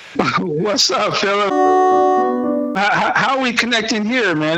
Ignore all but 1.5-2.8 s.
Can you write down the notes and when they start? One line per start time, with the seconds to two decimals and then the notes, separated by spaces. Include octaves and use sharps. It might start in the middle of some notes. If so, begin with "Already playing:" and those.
Already playing: D4 F#4
1.65 A4
1.91 D4
2.17 B3
2.43 D4